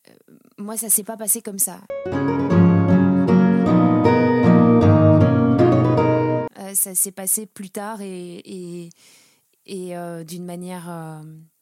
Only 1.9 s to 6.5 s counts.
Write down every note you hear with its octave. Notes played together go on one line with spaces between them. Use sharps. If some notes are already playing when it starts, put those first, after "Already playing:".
Already playing: C#5
F#4
C#3 G#3 C#4 G#4
A#4
B4
G#2 F3 G#3 C#4 C#5
C#3 F#3 C#4
C#3 F#3 A#3 C#4 A#4
A#2 F3 B3 D#4
B2 G#3 B3 A#4
A#2 F3 A#3 D#4
G#2 D#3 A#3 D#4
B2 A#3 C#4
B2 G#3 D#4 F4
C#5
B4
B2 G#3 D#4 A#4